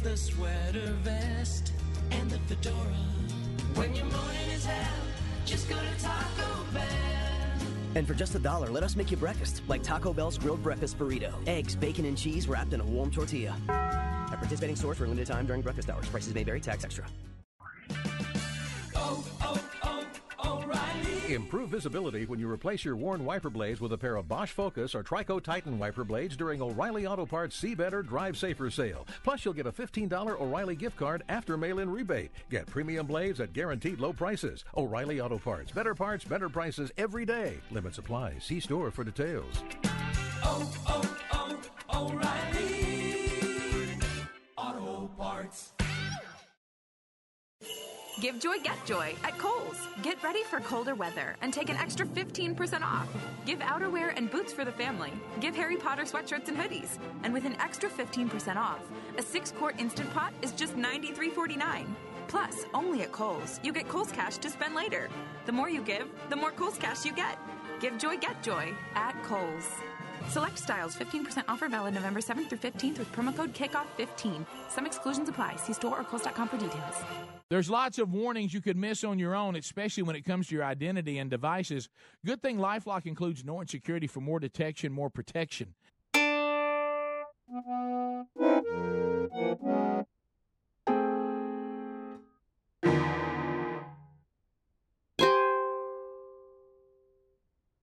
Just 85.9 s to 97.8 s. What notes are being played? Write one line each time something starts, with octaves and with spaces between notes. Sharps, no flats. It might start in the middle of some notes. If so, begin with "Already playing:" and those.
D4
B3
B3
C4 C#4 D#4 E4 B4
F2 A#4
E3 F3 A#3 F#5
F#3 G#3 B3 C#4
A3 C4 G#4 G5
E2 D3 D#3 F3
G4 C5 G#5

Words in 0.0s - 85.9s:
the sweater vest and the fedora. When your morning is hell, just go to Taco Bell. And for just a dollar, let us make you breakfast, like Taco Bell's grilled breakfast burrito. Eggs, bacon, and cheese wrapped in a warm tortilla. At participating stores for a limited time during breakfast hours. Prices may vary, tax extra. Improve visibility when you replace your worn wiper blades with a pair of Bosch Focus or Trico Titan wiper blades during O'Reilly Auto Parts See Better, Drive Safer sale. Plus, you'll get a $15 O'Reilly gift card after mail in rebate. Get premium blades at guaranteed low prices. O'Reilly Auto Parts. Better parts, better prices every day. Limit supply. See store for details. Oh, oh, oh, O'Reilly. Auto Parts. Give joy, get joy at Kohl's. Get ready for colder weather and take an extra 15% off. Give outerwear and boots for the family. Give Harry Potter sweatshirts and hoodies. And with an extra 15% off, a six quart instant pot is just $93.49. Plus, only at Kohl's, you get Kohl's cash to spend later. The more you give, the more Kohl's cash you get. Give joy, get joy at Kohl's. Select styles 15% offer valid November 7th through 15th with promo code KICKOFF15. Some exclusions apply. See store or Kohl's.com for details. There's lots of warnings you could miss on your own, especially when it comes to your identity and devices. Good thing LifeLock includes Norton Security for more detection, more protection.